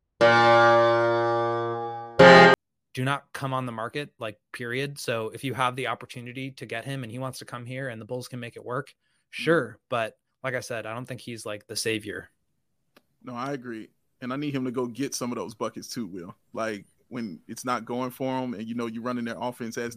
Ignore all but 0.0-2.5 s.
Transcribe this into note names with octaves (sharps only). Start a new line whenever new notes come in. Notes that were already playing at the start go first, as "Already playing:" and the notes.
A#2
C3 F3 G#3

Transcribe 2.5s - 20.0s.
do not come on the market, like period. So if you have the opportunity to get him and he wants to come here and the Bulls can make it work, sure. But like I said, I don't think he's like the savior. No, I agree. And I need him to go get some of those buckets too, Will. Like when it's not going for him and you know you're running their offense as